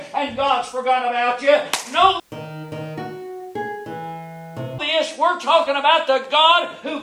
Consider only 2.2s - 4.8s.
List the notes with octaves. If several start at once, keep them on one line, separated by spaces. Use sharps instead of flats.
D#3
D#3
F#4
G#4
E3
C3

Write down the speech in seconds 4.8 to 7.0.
this, we're talking about the God who